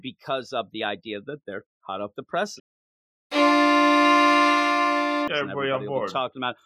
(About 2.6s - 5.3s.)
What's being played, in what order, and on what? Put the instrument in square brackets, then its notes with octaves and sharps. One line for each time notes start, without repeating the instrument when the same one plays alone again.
[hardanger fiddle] D4 F4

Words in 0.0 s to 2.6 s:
because of the idea that they're hot off the presses.